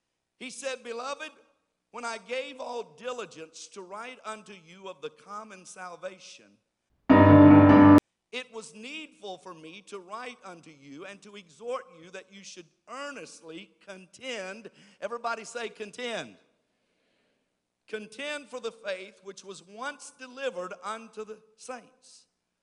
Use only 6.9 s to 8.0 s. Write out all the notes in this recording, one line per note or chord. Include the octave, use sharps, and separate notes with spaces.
G2 D#4
D3
G2
G2 D4